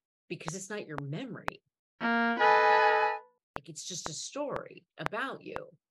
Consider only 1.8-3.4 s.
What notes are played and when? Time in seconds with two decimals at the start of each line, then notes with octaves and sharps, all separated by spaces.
2.01 A#3
2.40 A4 B4 D#5 G#5 A5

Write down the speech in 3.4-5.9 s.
Like it's just a story about you.